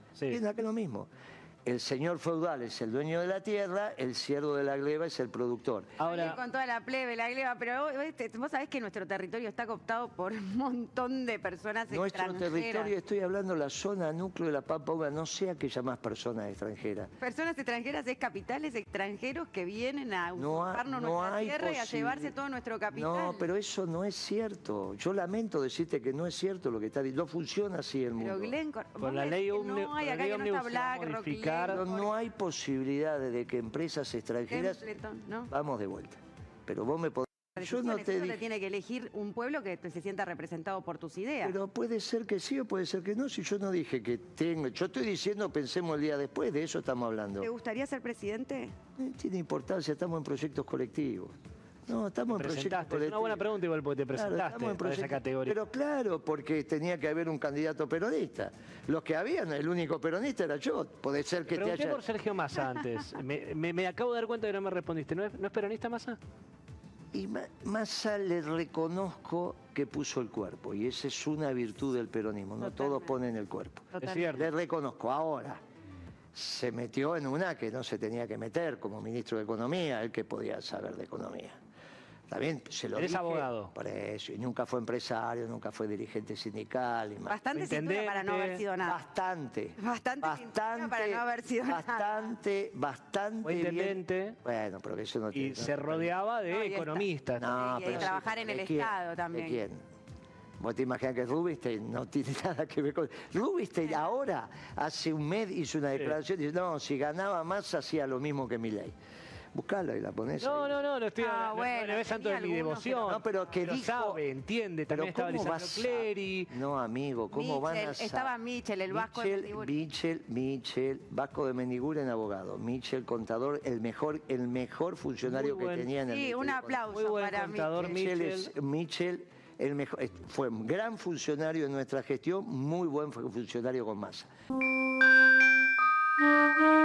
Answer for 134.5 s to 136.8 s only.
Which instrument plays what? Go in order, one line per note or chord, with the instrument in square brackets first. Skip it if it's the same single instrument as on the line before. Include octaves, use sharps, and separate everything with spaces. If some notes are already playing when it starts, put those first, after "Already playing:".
Already playing: [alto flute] C4
[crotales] D7
G6
D7
D#6
[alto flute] D4 [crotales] A#6
[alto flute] D#4 [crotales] D#6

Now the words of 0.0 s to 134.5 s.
Sí. Es la que lo mismo. El señor feudal es el dueño de la tierra, el siervo de la gleba es el productor. Ahora, con toda la plebe, la gleba, pero vos, vos- vos sabés que nuestro territorio está cooptado por un montón de personas Nuestro extranjeras. territorio, estoy hablando de la zona núcleo de la Pampa Húmeda, no sea que llamás personas extranjeras. Personas extranjeras es capitales extranjeros que vienen a No, ha- usurparnos no nuestra tierra y a llevarse todo nuestro capital. No, pero eso no es cierto. Yo lamento decirte que no es cierto lo que está diciendo. No funciona así el mundo. Pero Glenn, Con la ley omnibus omni- no hay con la acá ley que no está Black, Pero no hay posibilidades de que empresas extranjeras... Templeton, ¿no? Vamos de vuelta. Pero vos me podés... Yo no te dije... tiene que elegir un pueblo que se sienta representado por tus ideas. Pero puede ser que sí o puede ser que no. Si yo no dije que tengo... Yo estoy diciendo pensemos el día después, de eso estamos hablando. ¿Te gustaría ser presidente? Eh, Tiene importancia, estamos en proyectos colectivos. No, estamos en colectivos. Es una buena pregunta igual porque te Claro, presentaste estamos en para esa categoría. Pero claro, porque tenía que haber un candidato peronista. Los que habían, el único peronista era yo. Puede ser que te haya... por Sergio Massa antes. Me, me- me acabo de dar cuenta que no me respondiste. ¿No es, no es peronista Massa? Y Ma- Massa le reconozco que puso el cuerpo. Y esa es una virtud del peronismo. No todos ponen el cuerpo. Es cierto. Le reconozco. Ahora, se metió en una que no se tenía que meter como ministro de Economía, él que podía saber de economía. También se lo Eres dije, abogado. Por eso, y nunca fue empresario, nunca fue dirigente sindical. y más. Bastante cintura para no haber sido nada. Bastante. Bastante cintura para no haber sido nada. Bastante, bastante Fue bien. intendente. Bueno, pero que eso no Y tiene... se rodeaba de No, y está. economistas. No, Y- y pero trabajar en ¿de el quién? Estado ¿De también. quién? Vos te imaginas que Rubinstein no tiene nada que ver con... Rubinstein ahora, hace un mes, hizo una declaración, dice, no, si ganaba más hacía lo mismo que Milei. Buscala y la ponés No, ahí. no, no, no estoy Ah, no- no, bueno, tanto de mi devoción. No, pero que dijo- sabe, entiende, también estaba ¿cómo Lisandro vas a-. No, amigo, ¿cómo van a Michel, estaba Michel, el vasco de Michel, Mendiburi. Michel, Michel, Vasco de Mendiguren, abogado. Michel, contador, el mejor, el mejor funcionario buen- que tenía en el Sí, un de aplauso Muy buen para contador, Michel. Michel, Michel. es- Michel, el mejor, fue un gran funcionario en nuestra gestión, muy buen fu- funcionario con masa.